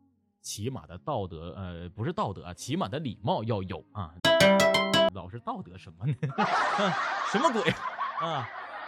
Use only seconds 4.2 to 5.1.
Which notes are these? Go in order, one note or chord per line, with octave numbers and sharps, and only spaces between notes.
E4
G3
E5
C6
E4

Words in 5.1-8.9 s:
老是道德什么呢？什么鬼啊？